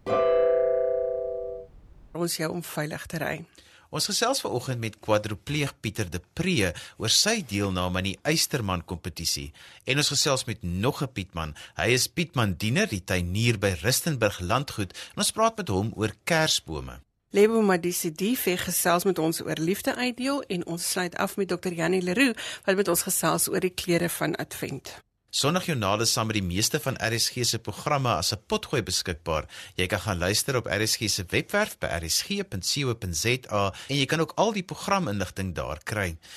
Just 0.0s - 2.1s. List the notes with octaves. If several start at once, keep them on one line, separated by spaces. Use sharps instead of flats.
G4 B4 C5 E5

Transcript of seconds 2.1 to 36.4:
ons jou om veilig te ry. Ons gesels vanoggend met kwadropleeg Pieter de Pre oor sy deelname aan die Eysterman kompetisie. En ons gesels met nog 'n Pietman. Hy is Pietman Diener, die tuinier by Rustenburg Landgoed. En ons praat met hom oor kersbome. Lebo Madisi Dife gesels met ons oor liefde uitdeel en ons sluit af met Dr. Janie Leroux wat met ons gesels oor die klere van Advent. Sondagjoernale saam met die meeste van RSG se programme as 'n potgooi beskikbaar. Jy kan gaan luister op RSG se webwerf by rsg.co.za en jy kan ook al die programinligting daar kry.